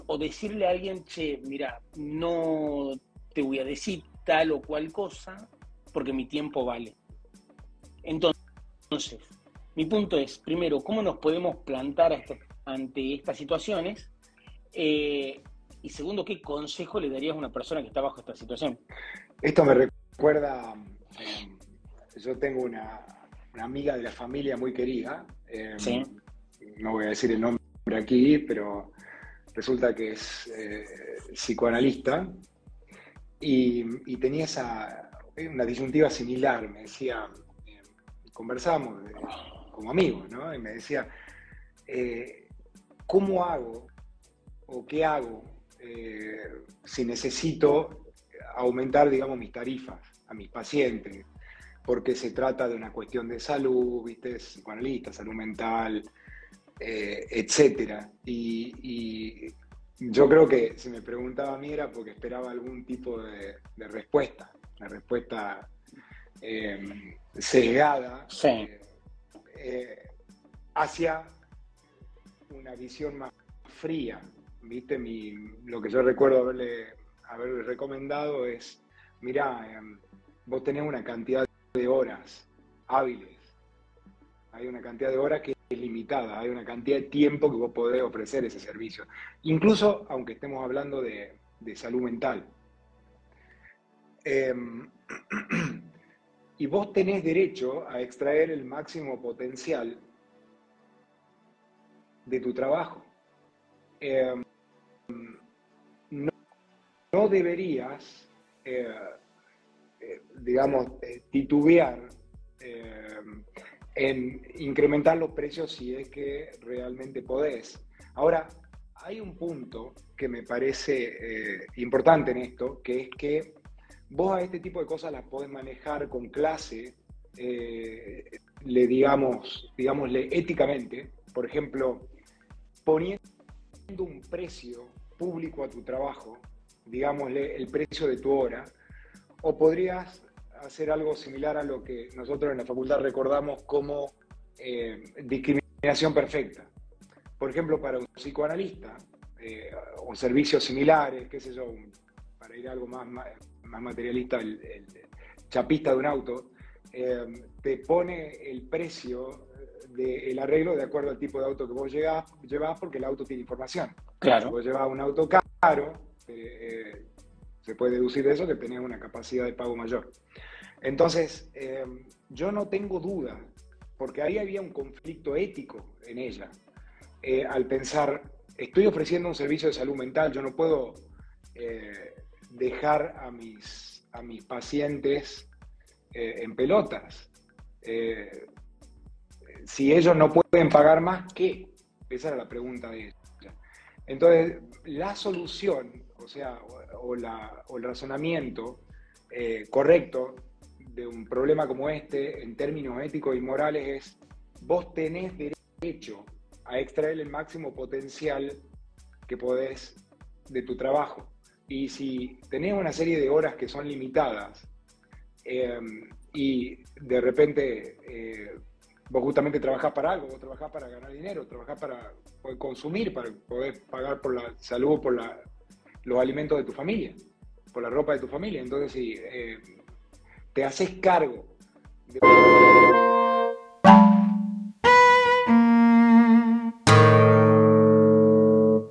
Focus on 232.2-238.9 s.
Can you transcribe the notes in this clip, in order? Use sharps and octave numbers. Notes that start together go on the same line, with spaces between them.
D2 G#2 B2 F4 C6
A#3 C5
F#3 G#3 G5 A5 B5
B4
A#3
A2 D#3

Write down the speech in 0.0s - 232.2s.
o decirle a alguien, che, mira, no te voy a decir tal o cual cosa porque mi tiempo vale. Entonces, mi punto es, primero, ¿cómo nos podemos plantar ante estas situaciones? Eh, y segundo, ¿qué consejo le darías a una persona que está bajo esta situación? Esto me recuerda, eh, yo tengo una, amiga de la familia muy querida, eh, no voy a decir el nombre aquí, pero resulta que es psicoanalista, y, tenía esa, una disyuntiva similar, me decía, conversamos como amigos, ¿no? Y me decía, ¿cómo hago o qué hago eh, si necesito aumentar, digamos, mis tarifas a mis pacientes? Porque se trata de una cuestión de salud, ¿viste? Psicoanalista, salud mental, etcétera. y yo creo que si me preguntaba a mí era porque esperaba algún tipo de, respuesta, una respuesta eh, sesgada eh, eh, hacia una visión más fría. ¿Viste? Mi, lo que yo recuerdo haberle, haberle recomendado es, mira, vos tenés una cantidad de horas hábiles, hay una cantidad de horas que es limitada, hay una cantidad de tiempo que vos podés ofrecer ese servicio, incluso aunque estemos hablando de, salud mental. Em, y vos tenés derecho a extraer el máximo potencial de tu trabajo. Em, no, deberías, eh, eh, digamos, eh, titubear en incrementar los precios si es que realmente podés. Ahora, hay un punto que me parece importante en esto, que es que vos a este tipo de cosas las podés manejar con clase, le digamos, digámosle éticamente, por ejemplo, poniendo un precio público a tu trabajo, digámosle el precio de tu hora, o podrías hacer algo similar a lo que nosotros en la facultad recordamos como eh, discriminación perfecta. Por ejemplo, para un psicoanalista, eh, o servicios similares, qué sé yo, para ir a algo más, más, materialista, el, chapista de un auto, eh, te pone el precio del arreglo de acuerdo al tipo de auto que vos llevas, llevas porque el auto tiene información. Claro. Si vos llevas un auto caro, se puede deducir de eso que tenés una capacidad de pago mayor. Entonces, eh, yo no tengo duda, porque ahí había un conflicto ético en ella, eh, al pensar, estoy ofreciendo un servicio de salud mental, yo no puedo eh, dejar a mis, a mis pacientes en pelotas. Si ellos no pueden pagar más, ¿qué? Esa era la pregunta de ella. Entonces, la solución, o sea, o, el razonamiento eh, correcto de un problema como este, en términos éticos y morales, es vos tenés derecho a extraer el máximo potencial que podés de tu trabajo. Y si tenés una serie de horas que son limitadas eh, y de repente eh, vos justamente trabajás para algo, vos trabajás para ganar dinero, trabajás para poder consumir, para poder pagar por la salud, por la, los alimentos de tu familia, por la ropa de tu familia. Entonces, si eh, te haces cargo de